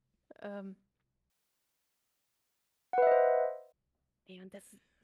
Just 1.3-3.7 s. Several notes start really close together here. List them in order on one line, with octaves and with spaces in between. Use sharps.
F#5 B4 E5 D#5 C5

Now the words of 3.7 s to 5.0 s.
nee, und das,